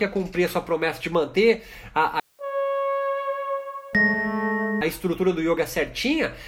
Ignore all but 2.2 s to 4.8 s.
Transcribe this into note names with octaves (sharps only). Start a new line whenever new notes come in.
C#5
G#3 A3 A#6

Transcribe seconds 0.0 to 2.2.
ia cumprir a sua promessa de manter a,